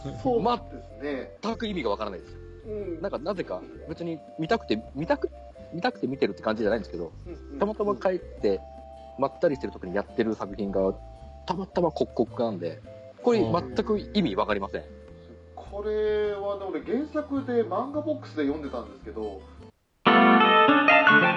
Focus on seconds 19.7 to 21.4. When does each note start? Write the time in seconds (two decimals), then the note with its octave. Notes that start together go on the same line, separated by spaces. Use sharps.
20.07 G3 A3 B3 F4 A4
20.40 A4 D#5
20.68 C#4 D4
20.88 D#5 F5 G#5 A5
21.07 D3 A3 C#6 F#6
21.21 F3 C5 G5 A5